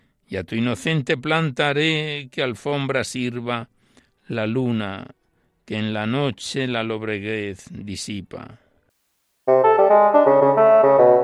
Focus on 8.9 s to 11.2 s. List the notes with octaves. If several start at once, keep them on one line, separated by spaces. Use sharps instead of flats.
C3
A4
G3
G#3
D4
C#3
C#3
A3
C#3
B2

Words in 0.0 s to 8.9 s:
y a tu inocente planta haré que alfombra sirva la luna que en la noche la lobreguez disipa.